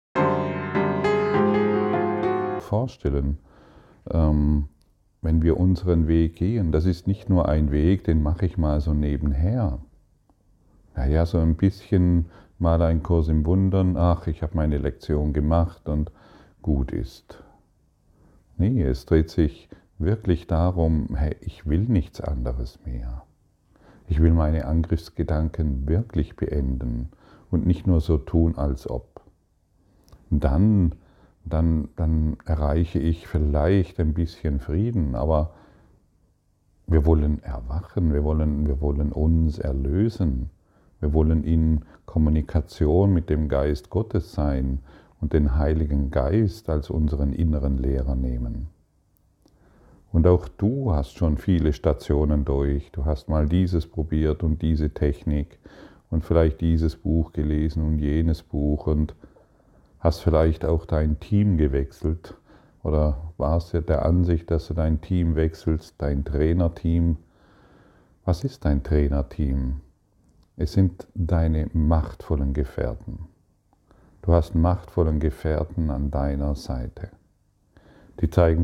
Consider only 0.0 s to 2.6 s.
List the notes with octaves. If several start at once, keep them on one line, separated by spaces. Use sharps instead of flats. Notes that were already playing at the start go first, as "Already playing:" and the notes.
F#2 D3 G3 C5
F#2 D3 G3
G#4
G#2 F3 G#3 G4
G#4
F#4
G#2 F3 G#3 F4
F#4